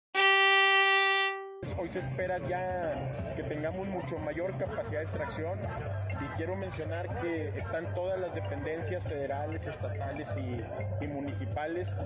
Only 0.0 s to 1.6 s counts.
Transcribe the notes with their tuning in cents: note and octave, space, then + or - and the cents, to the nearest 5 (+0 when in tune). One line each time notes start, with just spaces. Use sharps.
G4 -10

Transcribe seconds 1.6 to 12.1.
espera ya que tengamos mucho mayor capacidad de extracción y quiero mencionar que están todas las dependencias federales, estatales y, municipales